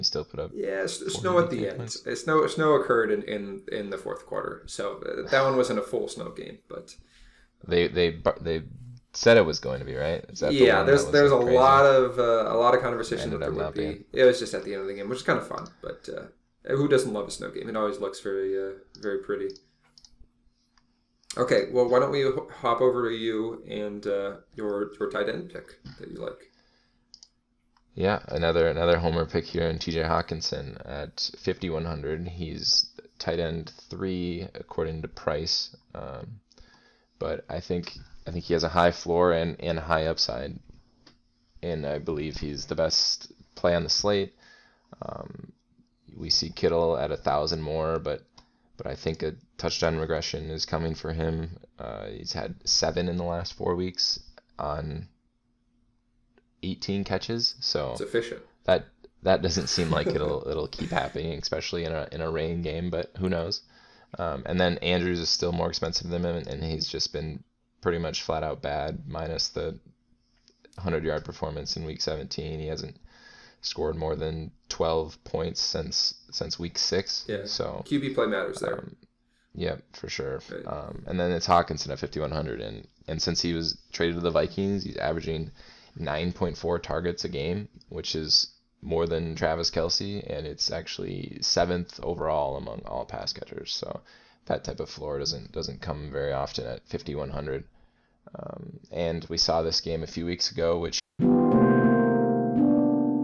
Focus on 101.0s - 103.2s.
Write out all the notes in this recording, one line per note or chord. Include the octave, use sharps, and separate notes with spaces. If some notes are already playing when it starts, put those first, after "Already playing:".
D#3 F#3 G3 B3 F4 G4
C3 A3 A#3 C5
A#3
B3 D4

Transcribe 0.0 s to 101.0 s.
still put up. Yeah, snow at the end. Points. Snow snow occurred in, in in the fourth quarter, so uh, that one wasn't a full snow game, but they they they said it was going to be right. yeah, the there's there's a crazy? lot of uh, a lot of conversation that there would be. It was just at the end of the game, which is kind of fun. But uh, who doesn't love a snow game? It always looks very uh, very pretty. Okay, well, why don't we hop over to you and uh, your your tight end pick that you like? Yeah, another another homer pick here in T.J. Hockenson at 5100. He's tight end three according to price, um, but I think I think he has a high floor and, and high upside. And I believe he's the best play on the slate. Um, we see Kittle at a thousand more, but but I think a touchdown regression is coming for him. Uh, he's had seven in the last four weeks on 18 catches, so it's efficient. That that doesn't seem like it'll it'll keep happening, especially in a in a rain game. But who knows? Um, and then Andrews is still more expensive than him, and he's just been pretty much flat out bad, minus the 100 yard performance in week 17. He hasn't scored more than 12 points since since week six. Yeah. So QB play matters there. Um, yeah, for sure. Right. Um, and then it's Hockenson at 5100, and and since he was traded to the Vikings, he's averaging 9.4 targets a game, which is more than Travis Kelce, and it's actually seventh overall among all pass catchers. So that type of floor doesn't doesn't come very often at 5100. Um, and we saw this game a few weeks ago, which